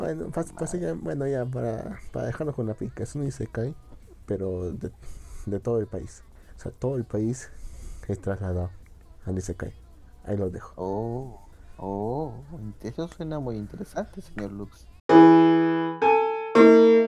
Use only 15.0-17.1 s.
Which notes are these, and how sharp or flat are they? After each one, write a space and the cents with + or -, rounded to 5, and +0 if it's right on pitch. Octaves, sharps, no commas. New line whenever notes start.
E3 +0 G#4 +0
A4 +20 G#5 +0
A#3 -40 E4 -45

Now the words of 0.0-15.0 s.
Bueno, pas- pas- ya- bueno, ya para, para dejarlo con la pica, es un Isekai, pero de, de todo el país. O sea, todo el país es trasladado al Isekai. Ahí lo dejo. Oh, oh, eso suena muy interesante, señor Lux.